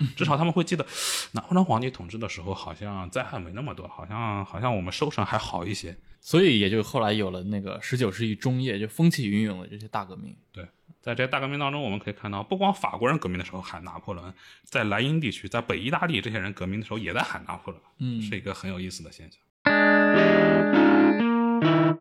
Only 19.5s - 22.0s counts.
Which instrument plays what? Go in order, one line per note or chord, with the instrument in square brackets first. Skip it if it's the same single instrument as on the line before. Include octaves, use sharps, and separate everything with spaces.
[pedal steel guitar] G#3 D4
[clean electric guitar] E2 G4 D#5
C#4 D#4 F4
A#3
D#3 E4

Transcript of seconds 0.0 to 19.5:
至少他们会记得，拿破仑皇帝统治的时候，好像灾害没那么多，好像好像我们收成还好一些。所以也就后来有了那个十九世纪中叶就风起云涌的这些大革命。对。在这些大革命当中，我们可以看到，不光法国人革命的时候喊拿破仑，在莱茵地区，在北意大利，这些人革命的时候也在喊拿破仑，嗯，是一个很有意思的现象。